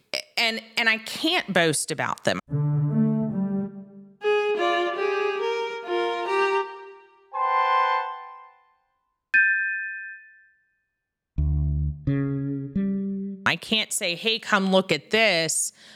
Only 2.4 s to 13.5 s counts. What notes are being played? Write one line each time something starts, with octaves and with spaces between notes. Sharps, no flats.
D3
A3
G3
G#4
F4 D5
G4 G#4
A#4
F4 A#4
G4 A#5
B4 C5 F#5 G5 A5 C6
G6 A6 D#7
D2
C#3
G3